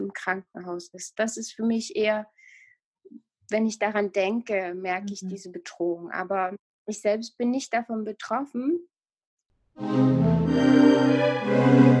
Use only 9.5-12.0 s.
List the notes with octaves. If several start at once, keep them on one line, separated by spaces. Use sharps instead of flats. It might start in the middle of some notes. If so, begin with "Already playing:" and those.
C3 G#3 C4 D#4
E2 A3
C3 C4 D4 A#4 G6
B4 D5 G#5
C3 G#3 B3 C#4 B4 C5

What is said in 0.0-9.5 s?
im Krankenhaus ist. Das ist für mich eher, wenn ich daran denke, merke mhm. ich diese Bedrohung. Aber ich selbst bin nicht davon betroffen.